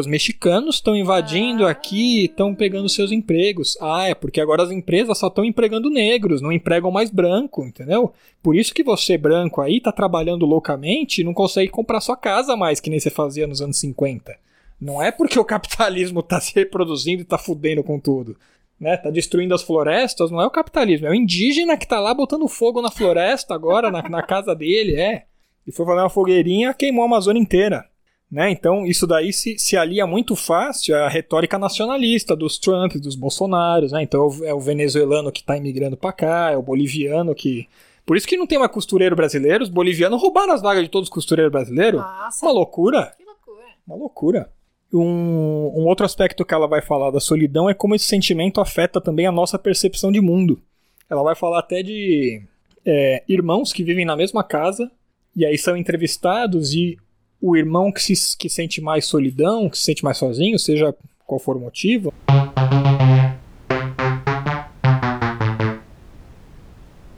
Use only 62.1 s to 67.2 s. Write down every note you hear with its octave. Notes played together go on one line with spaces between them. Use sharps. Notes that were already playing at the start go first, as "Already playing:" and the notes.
C#3
C3
C#3
C#3
C3
C3
C3
C#3
D3
C3
B2
A#2
A2
A2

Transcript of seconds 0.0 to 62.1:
os mexicanos estão invadindo ah. aqui e estão pegando seus empregos. Ah, é porque agora as empresas só estão empregando negros, não empregam mais branco, entendeu? Por isso que você, branco aí, tá trabalhando loucamente e não consegue comprar sua casa mais, que nem você fazia nos anos 50. Não é porque o capitalismo tá se reproduzindo e tá fudendo com tudo né, tá destruindo as florestas, não é o capitalismo, é o indígena que tá lá botando fogo na floresta agora, na, na casa dele, é. Ele foi fazer uma fogueirinha, queimou a Amazônia inteira. Né? Então, isso daí se, se alia muito fácil à retórica nacionalista dos Trump, dos Bolsonaros. Né? Então, é o venezuelano que está imigrando para cá, é o boliviano que. Por isso que não tem mais costureiro brasileiro. Os bolivianos roubaram as vagas de todos os costureiros brasileiros. Nossa. Uma loucura. Que loucura. Uma loucura. Um, um outro aspecto que ela vai falar da solidão é como esse sentimento afeta também a nossa percepção de mundo. Ela vai falar até de é, irmãos que vivem na mesma casa e aí são entrevistados e o irmão que, se, que sente mais solidão, que se sente mais sozinho, seja qual for o motivo,